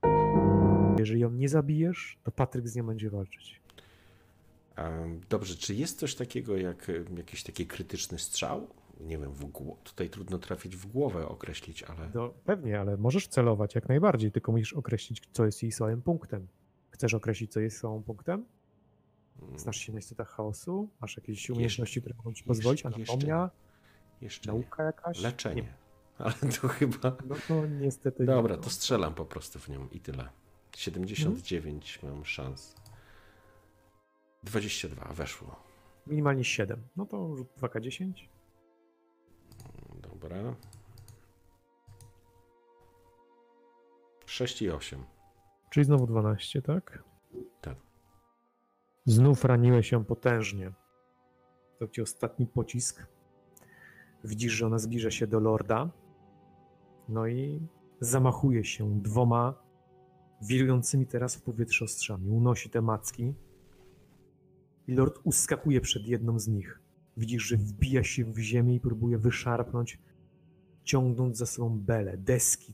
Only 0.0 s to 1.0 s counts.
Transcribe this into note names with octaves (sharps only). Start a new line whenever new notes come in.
G#1 A#4
G2 E3
G#1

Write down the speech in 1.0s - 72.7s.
Jeżeli ją nie zabijesz, to Patryk z nią będzie walczyć. Dobrze, czy jest coś takiego jak jakiś taki krytyczny strzał? Nie wiem, w tutaj trudno trafić w głowę określić, ale... To pewnie, ale możesz celować jak najbardziej, tylko musisz określić, co jest jej słabym punktem. Chcesz określić, co jest słabym punktem? Znasz się na istotach chaosu? Masz jakieś umiejętności, które mogą ci pozwolić? jeszcze- Anatomia? Jeszcze. Nauka jakaś? Leczenie. Nie. Ale to chyba... No to niestety Dobra, nie. to strzelam po prostu w nią i tyle. 79 mam szans. 22, weszło. Minimalnie 7. No to rzut 2K10. Dobra. 6 i 8. Czyli znowu 12, tak? Tak. Znów raniłeś ją potężnie. To ci ostatni pocisk. Widzisz, że ona zbliża się do lorda. No i zamachuje się dwoma wirującymi teraz w powietrze ostrzami. Unosi te macki. I lord uskakuje przed jedną z nich. Widzisz, że wbija się w ziemię i próbuje wyszarpnąć, ciągnąc za sobą belę, deski.